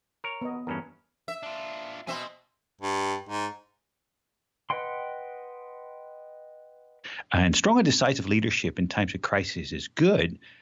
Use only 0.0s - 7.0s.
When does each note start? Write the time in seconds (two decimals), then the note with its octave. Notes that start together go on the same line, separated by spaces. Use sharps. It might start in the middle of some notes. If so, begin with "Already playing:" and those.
0.24 A#4 C#5
0.41 B3 D#5
0.67 E2 G2 C#4 A#4 B4
1.28 E5
1.43 D4 F4
2.07 B2 C4 E5 G#5 C6
2.81 G2
3.29 G#2
4.70 B4 D#5 F#5 G5 C6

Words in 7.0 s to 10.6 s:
And strong and decisive leadership in times of crisis is good.